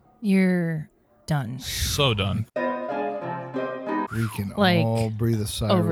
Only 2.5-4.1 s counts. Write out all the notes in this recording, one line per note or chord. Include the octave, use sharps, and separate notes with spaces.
B3 F4 C5 D#5
G#3 D4 G#4 D5 F5
C3 F3 C4
C4 G4 C5 D#5
G#3 B3 D#4 G4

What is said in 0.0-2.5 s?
You're done. So done.